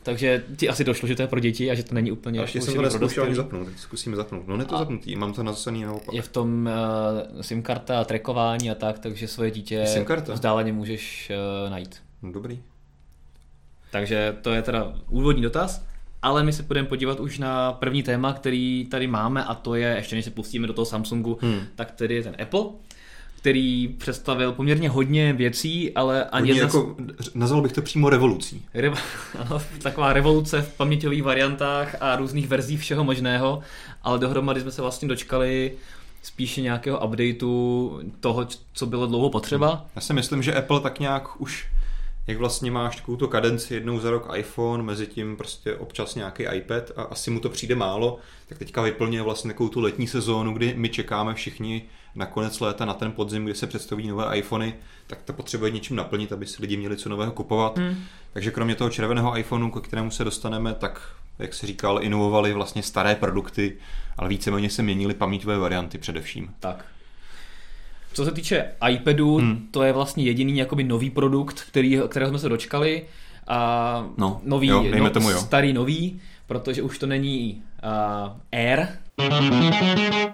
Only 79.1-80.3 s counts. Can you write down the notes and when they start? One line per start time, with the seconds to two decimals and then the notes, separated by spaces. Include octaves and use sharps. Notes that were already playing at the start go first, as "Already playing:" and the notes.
79.19 C#3
79.31 D3
79.40 C#3
79.51 B2
79.60 E3
79.71 G#3
79.81 F#3
79.96 G#3
80.11 G#3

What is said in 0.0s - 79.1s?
Takže ti asi došlo, že to je pro děti a že to není úplně... A ještě jsem to neskoušel ani zapnout, teď zkusíme zapnout. No ne to a zapnutý, mám to nasazený naopak. Je v tom uh, SIM karta, trackování a tak, takže svoje dítě vzdáleně můžeš uh, najít. No, dobrý. Takže to je teda úvodní dotaz. Ale my se budeme podívat už na první téma, který tady máme a to je, ještě než se pustíme do toho Samsungu, hmm. tak tedy je ten Apple, který představil poměrně hodně věcí, ale ani jedna... jako, nazval bych to přímo revolucí. Re... ano, taková revoluce v paměťových variantách a různých verzí všeho možného, ale dohromady jsme se vlastně dočkali spíše nějakého updateu toho, co bylo dlouho potřeba. Já si myslím, že Apple tak nějak už jak vlastně máš takovou tu kadenci jednou za rok iPhone, mezi tím prostě občas nějaký iPad a asi mu to přijde málo, tak teďka vyplňuje vlastně takovou tu letní sezónu, kdy my čekáme všichni na konec léta, na ten podzim, kdy se představí nové iPhony, tak to potřebuje něčím naplnit, aby si lidi měli co nového kupovat. Hmm. Takže kromě toho červeného iPhoneu, ke kterému se dostaneme, tak jak se říkal, inovovali vlastně staré produkty, ale víceméně se měnily paměťové varianty především. Tak. Co se týče iPadu, hmm. to je vlastně jediný jakoby nový produkt, který, kterého jsme se dočkali. A no, nový, jo, no, tomu, jo. starý nový, protože už to není uh, Air,